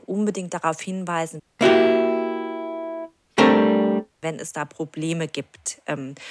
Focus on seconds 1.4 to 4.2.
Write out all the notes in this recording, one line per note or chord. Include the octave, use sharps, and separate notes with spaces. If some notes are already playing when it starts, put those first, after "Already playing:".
A#3 E4 F#4 G4
G3 A3 C4 D4 A#4 C#5